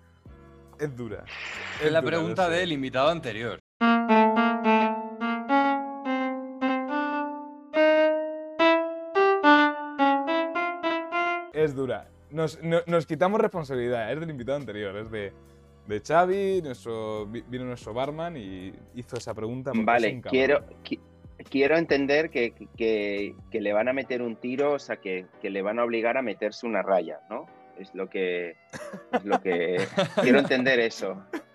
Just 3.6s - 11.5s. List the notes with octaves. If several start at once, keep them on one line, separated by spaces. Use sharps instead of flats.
A#3
A3
A#3
A3
A#3
C#4
C4
C4
D4
D#4
E4
G4
D4
C#4
E4
F4
E4
F4